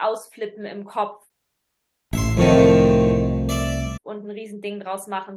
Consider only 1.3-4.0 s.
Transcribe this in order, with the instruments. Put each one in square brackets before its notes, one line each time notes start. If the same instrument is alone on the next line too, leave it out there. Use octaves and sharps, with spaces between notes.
[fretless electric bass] A1 [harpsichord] E5 C6
[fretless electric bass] C2 F3 A3 [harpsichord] F2 A2 D#3
[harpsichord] D5 E5